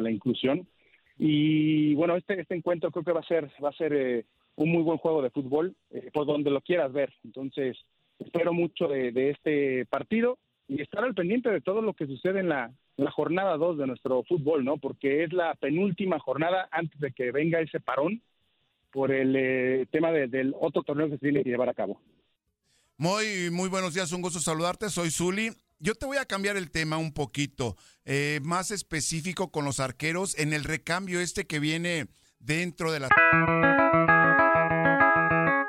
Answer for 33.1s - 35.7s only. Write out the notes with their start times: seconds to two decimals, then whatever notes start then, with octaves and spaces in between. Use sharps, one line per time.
33.11 G#4
33.17 E4 B4
33.33 E3
33.48 E3
33.63 C#4
33.78 E4
33.93 E3
34.08 E3 G#4
34.24 C#4
34.39 E4
34.55 E3
34.70 E3
34.85 C#4
35.00 E4 G#4
35.16 E3
35.31 E3
35.47 C#4